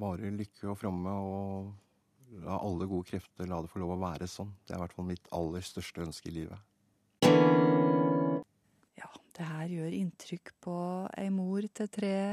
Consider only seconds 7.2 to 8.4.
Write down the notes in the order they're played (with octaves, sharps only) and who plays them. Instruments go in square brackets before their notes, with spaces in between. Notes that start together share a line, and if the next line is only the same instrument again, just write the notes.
[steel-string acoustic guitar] D3 E3 A#3 B3 C#4